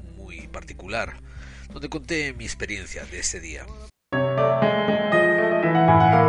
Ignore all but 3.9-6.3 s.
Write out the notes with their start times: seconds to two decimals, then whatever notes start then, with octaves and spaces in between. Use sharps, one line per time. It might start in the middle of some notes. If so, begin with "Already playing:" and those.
4.12 C3 C#5
4.37 A3 D5
4.62 G#3
4.88 G#3
5.12 F3 D#5
5.38 A3
5.51 D#5
5.63 E3 E5
5.75 F#5
5.88 A2 G#5
6.00 F#5
6.12 A#3 F5